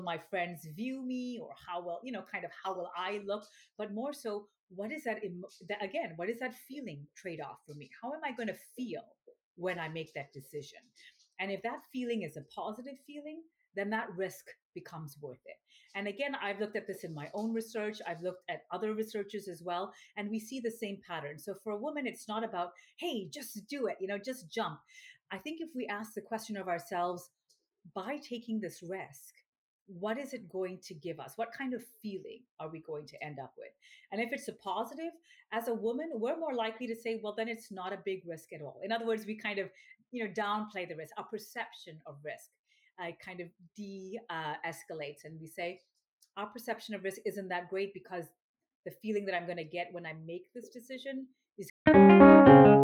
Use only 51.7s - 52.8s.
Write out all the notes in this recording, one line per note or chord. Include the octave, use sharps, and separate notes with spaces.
D#4
G3 C#4
F4
C#4 D#4
C#3 C4
G#3